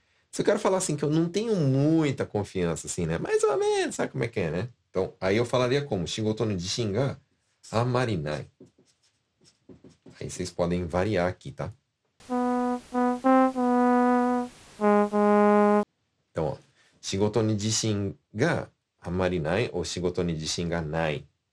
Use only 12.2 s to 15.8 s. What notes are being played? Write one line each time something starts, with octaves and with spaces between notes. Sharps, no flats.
B3
B3
C4
B3
G#3
G#3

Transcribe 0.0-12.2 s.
Se eu quero falar assim que eu não tenho muita confiança, assim, né? Mais ou menos, sabe como é que é, né? Então, aí eu falaria como? Shingotono de xingar, amarinai. Aí vocês podem variar aqui, tá?